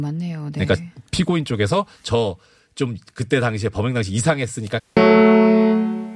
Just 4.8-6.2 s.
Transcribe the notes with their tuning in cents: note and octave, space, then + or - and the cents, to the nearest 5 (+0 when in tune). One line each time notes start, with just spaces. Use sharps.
F#3 +0 A3 +0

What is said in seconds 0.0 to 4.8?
많네요. 네. 그러니까 피고인 쪽에서 저좀 그때 당시에 범행 당시 이상했으니까